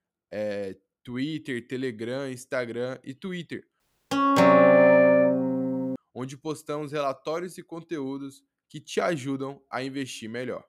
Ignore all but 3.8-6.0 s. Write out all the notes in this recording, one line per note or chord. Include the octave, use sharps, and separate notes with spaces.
C#4
C3 F#3 D5